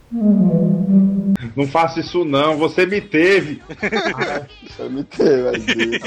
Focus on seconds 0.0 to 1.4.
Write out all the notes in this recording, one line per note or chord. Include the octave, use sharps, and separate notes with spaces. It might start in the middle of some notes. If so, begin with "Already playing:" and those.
A#3
G#3
G3
F3
E3
F3
G3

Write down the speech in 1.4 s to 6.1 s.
Não faça isso não, você me teve. Aí, Você me teve aí.